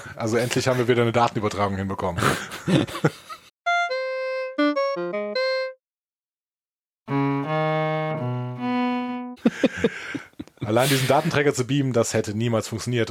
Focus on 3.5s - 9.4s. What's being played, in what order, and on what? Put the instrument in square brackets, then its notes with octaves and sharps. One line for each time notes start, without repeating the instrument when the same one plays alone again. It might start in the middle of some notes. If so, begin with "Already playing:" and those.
[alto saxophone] F5
C5
D4
C#5
F3
G#3
C5
[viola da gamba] C#3
D#3
B2
B3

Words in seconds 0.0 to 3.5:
Also endlich haben wir wieder eine Datenübertragung hinbekommen.